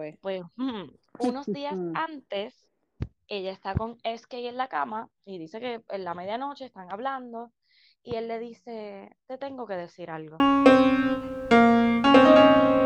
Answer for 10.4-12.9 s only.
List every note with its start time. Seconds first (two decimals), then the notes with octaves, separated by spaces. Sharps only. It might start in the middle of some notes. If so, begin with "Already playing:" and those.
Already playing: C#4
10.66 C4
11.51 A#3
12.04 C#4
12.14 C4
12.25 D#4
12.36 C#4